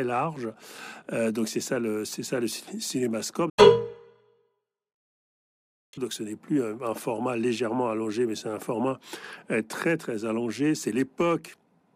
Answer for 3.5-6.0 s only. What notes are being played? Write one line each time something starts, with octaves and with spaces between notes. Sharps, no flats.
G#4 A#4 B4 D#5 G#5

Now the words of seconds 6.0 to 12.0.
Donc ce n'est plus un, format légèrement allongé, mais c'est un format euh, très très allongé. C'est l'époque